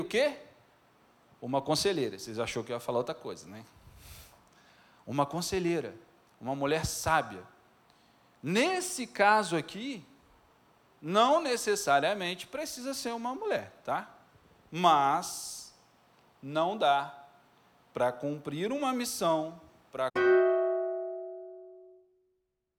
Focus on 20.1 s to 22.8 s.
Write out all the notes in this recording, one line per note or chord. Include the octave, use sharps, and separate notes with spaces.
F#4 D#5 E5 G5